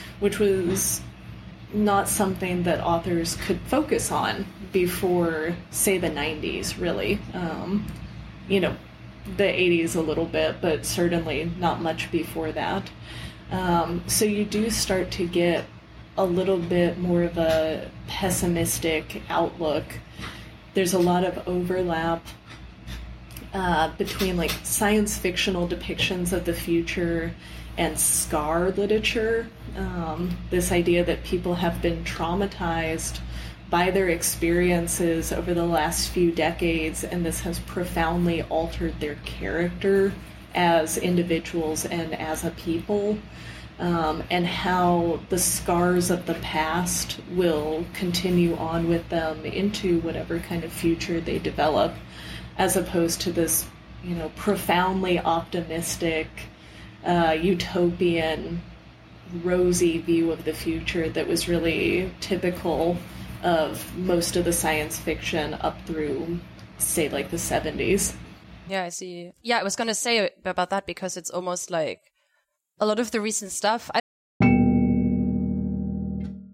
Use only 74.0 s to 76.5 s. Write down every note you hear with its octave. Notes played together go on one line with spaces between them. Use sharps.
D#1 B2 G5 C#7 E7